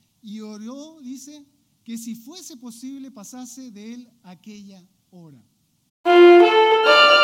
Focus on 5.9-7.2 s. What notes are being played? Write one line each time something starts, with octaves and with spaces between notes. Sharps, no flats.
F4
A4
D5 F6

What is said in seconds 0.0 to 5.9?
y oró, dice, que si fuese posible pasase de él aquella hora.